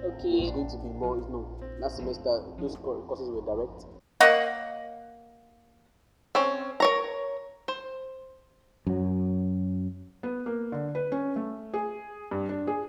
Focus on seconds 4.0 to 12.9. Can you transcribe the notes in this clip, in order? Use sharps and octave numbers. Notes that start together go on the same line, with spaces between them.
A#3 C#5 D#5 F#5
C4 C#4 C#5
A#4 C#5 A#5
C5
F#2 F#3
B3
A#3
D3
B4
C#4
A3
G#4
G2
D4
G#4